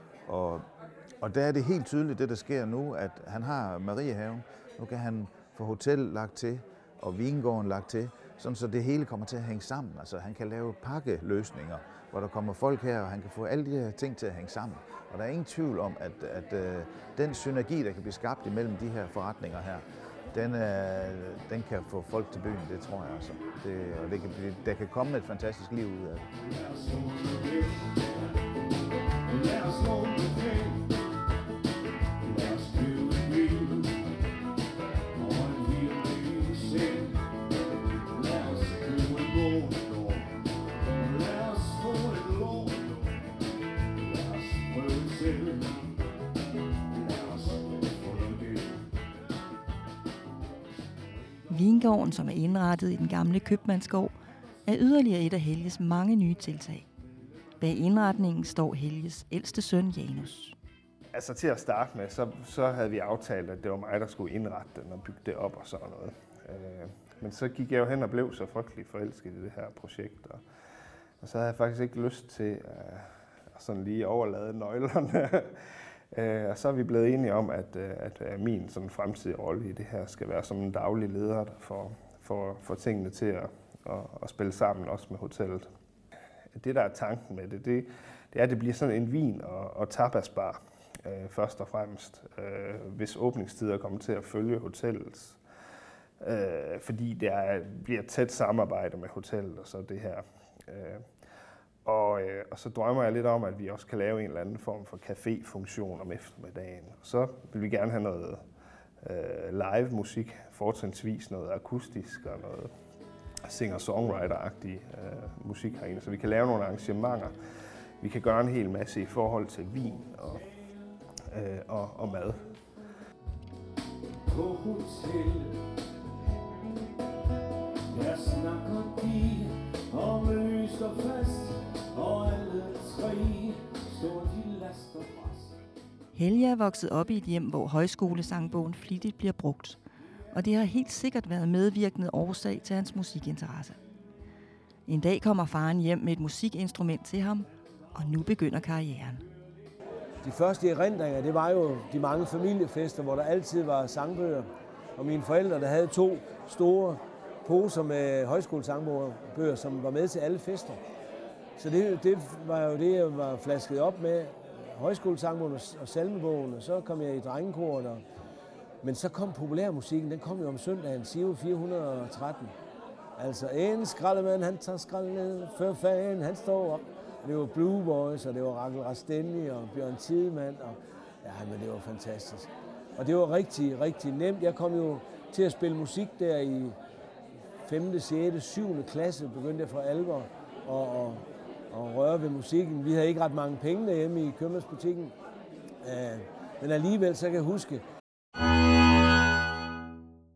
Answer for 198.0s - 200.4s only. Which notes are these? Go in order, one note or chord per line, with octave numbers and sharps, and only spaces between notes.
E2 B3 G#4 F#6